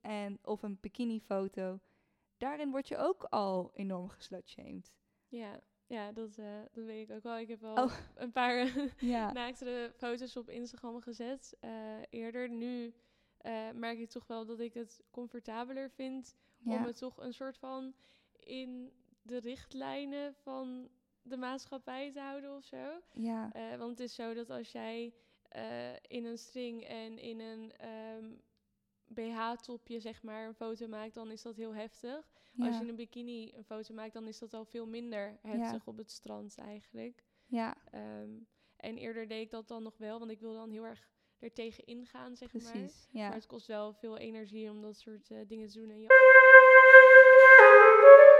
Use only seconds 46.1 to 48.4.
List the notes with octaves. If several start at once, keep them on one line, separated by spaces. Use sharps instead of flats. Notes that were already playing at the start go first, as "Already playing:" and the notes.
Already playing: C5
C5
G#4
A4
C#5
D5